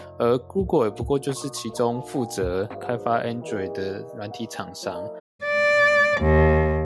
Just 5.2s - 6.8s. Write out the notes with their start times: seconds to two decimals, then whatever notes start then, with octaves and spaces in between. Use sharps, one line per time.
5.45 D5
6.21 D#2